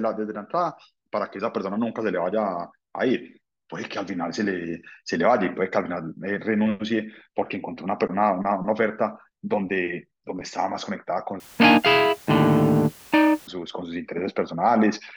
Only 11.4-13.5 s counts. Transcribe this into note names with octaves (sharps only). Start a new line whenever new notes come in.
A#3 B3 D4 D#4 F5 G#5
E4 G#4 F5
D#2 A2 D3
D#4 D5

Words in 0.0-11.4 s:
la, desde la entrada para que esa persona nunca se le vaya a ir. Puede que al final se le, se le vaya y puede que al final renuncie porque encontró una, una, una, oferta donde, donde estaba más conectada con